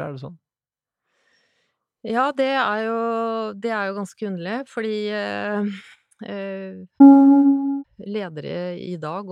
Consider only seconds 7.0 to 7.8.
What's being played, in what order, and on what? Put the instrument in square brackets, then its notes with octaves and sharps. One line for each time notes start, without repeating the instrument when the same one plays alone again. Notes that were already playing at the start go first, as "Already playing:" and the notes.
Already playing: [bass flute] C#4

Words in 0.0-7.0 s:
er det sånn? Ja, det er jo, det er jo ganske underlig, fordi eh, eh,